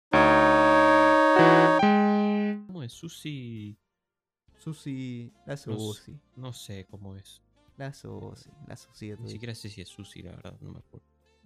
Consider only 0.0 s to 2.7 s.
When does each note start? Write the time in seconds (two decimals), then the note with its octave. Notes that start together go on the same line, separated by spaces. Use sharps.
0.13 D2 D#4 C#5
1.36 E3 F#4
1.79 G#3 G5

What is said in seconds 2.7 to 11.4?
¿cómo es? Susi. Susi, la Susi, No sé cómo es. la Susi, la Susi Ni siquiera sé si es Susi, la verdad, no me acuerdo.